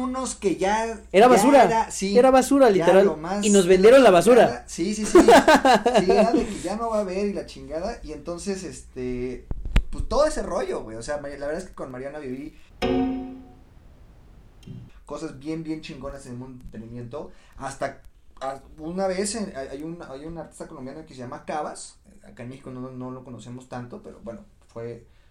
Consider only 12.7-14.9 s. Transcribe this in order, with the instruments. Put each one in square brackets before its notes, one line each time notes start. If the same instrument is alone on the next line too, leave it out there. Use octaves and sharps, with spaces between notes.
[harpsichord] A#3 C4 F#4 G#4